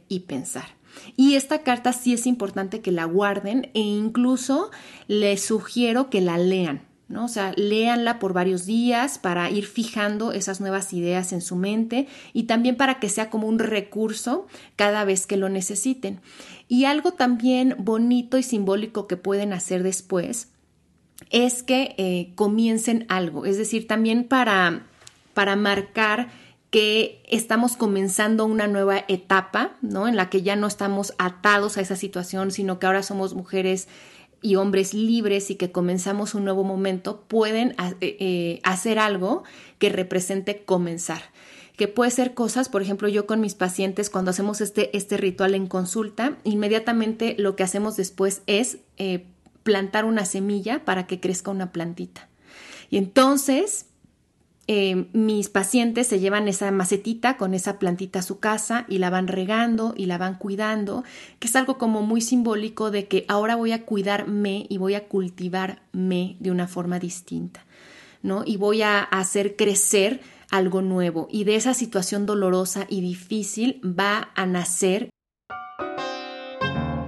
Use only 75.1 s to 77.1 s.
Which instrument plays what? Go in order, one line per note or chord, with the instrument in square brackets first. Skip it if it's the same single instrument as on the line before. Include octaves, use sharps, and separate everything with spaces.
[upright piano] F#5 D6 F6
[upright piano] D4 E4 F#4 [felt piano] D#6
[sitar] C4
[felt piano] F#1 C#3 [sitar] C5
[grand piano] D#2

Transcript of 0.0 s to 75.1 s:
y pensar. Y esta carta sí es importante que la guarden e incluso les sugiero que la lean. ¿no? O sea, léanla por varios días para ir fijando esas nuevas ideas en su mente y también para que sea como un recurso cada vez que lo necesiten. Y algo también bonito y simbólico que pueden hacer después es que eh, comiencen algo, es decir, también para, para marcar que estamos comenzando una nueva etapa, ¿no? En la que ya no estamos atados a esa situación, sino que ahora somos mujeres y hombres libres y que comenzamos un nuevo momento, pueden eh, eh, hacer algo que represente comenzar. Que puede ser cosas, por ejemplo, yo con mis pacientes, cuando hacemos este, este ritual en consulta, inmediatamente lo que hacemos después es plantar una semilla para que crezca una plantita. Y entonces eh, mis pacientes se llevan esa macetita con esa plantita a su casa y la van regando y la van cuidando, que es algo como muy simbólico de que ahora voy a cuidarme y voy a cultivarme de una forma distinta, ¿no? Y voy a hacer crecer algo nuevo y de esa situación dolorosa y difícil va a nacer